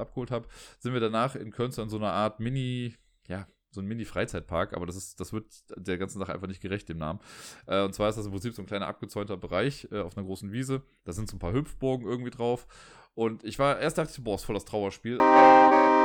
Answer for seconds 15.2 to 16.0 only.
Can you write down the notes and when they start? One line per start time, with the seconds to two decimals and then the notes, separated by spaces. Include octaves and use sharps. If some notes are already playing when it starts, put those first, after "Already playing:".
Already playing: C4 D#4 G4
15.36 C#5
15.42 C5
15.70 C4 D#4 G4 C#5